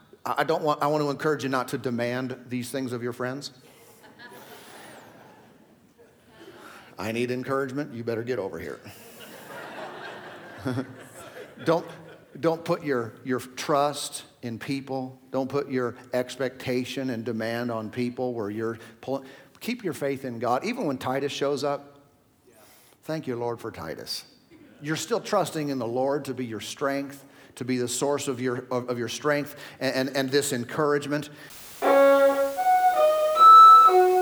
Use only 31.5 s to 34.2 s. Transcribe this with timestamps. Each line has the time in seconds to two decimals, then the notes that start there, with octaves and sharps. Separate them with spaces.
31.82 C#4
32.57 F#5
32.96 D#5
33.34 E6
33.88 F#4